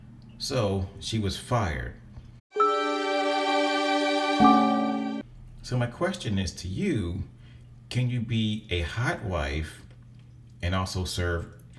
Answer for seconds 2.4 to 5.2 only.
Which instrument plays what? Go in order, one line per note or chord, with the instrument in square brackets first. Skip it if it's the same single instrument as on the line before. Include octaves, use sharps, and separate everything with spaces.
[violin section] D4 G4 G5 [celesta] G#4 E6
[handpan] A3 C#4 [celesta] F#5 G#5 D6